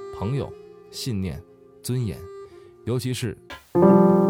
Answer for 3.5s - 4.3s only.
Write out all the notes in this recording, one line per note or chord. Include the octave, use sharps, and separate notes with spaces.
F3
G3
F3